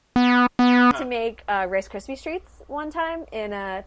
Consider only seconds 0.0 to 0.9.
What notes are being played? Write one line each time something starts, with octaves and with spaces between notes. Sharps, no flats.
B3
B3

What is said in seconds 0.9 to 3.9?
Uh-huh. to make uh, Rice Krispie treats one time in a